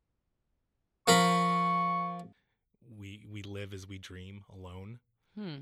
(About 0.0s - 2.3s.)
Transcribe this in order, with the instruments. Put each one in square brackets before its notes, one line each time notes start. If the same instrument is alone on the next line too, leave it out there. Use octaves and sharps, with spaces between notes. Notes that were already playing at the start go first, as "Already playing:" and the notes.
[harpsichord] F3 A#4 B5 [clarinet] C#6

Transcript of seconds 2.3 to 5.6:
"We we live as we dream alone," Hmm.